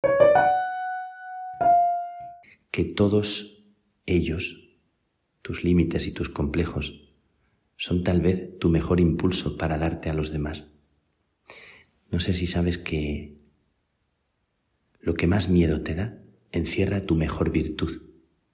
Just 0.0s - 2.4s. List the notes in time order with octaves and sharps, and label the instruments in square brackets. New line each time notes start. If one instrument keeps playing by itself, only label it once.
[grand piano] C#5
D5
F#5
F5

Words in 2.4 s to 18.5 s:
que todos ellos, tus límites y tus complejos, son tal vez tu mejor impulso para darte a los demás. No sé si sabes que lo que más miedo te da encierra tu mejor virtud.